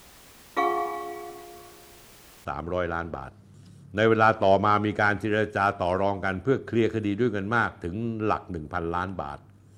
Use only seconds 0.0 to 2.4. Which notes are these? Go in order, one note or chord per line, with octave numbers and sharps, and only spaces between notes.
F4 G#4 F5 F#5 G#5 C#6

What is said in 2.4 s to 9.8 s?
300 ล้านบาท ในเวลาต่อมามีการเจรจาต่อรองกันเพื่อเคลียร์คดีด้วยเงินมากถึงหลัก 1,000 ล้านบาท